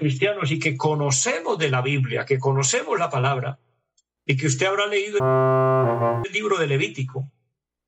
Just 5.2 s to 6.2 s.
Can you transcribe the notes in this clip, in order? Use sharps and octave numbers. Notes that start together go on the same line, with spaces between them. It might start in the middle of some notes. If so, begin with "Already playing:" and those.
Already playing: C3
A#2
A#2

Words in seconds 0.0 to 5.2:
cristianos, y que conocemos de la Biblia, que conocemos la palabra, y que usted habrá leído